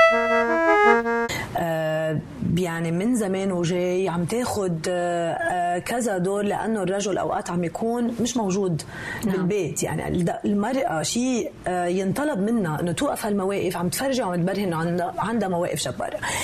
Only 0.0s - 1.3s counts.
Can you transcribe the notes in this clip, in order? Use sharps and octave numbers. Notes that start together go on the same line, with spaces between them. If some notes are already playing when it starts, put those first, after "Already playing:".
Already playing: E5
A#3
A#3
E4
G#4
A#3
A#3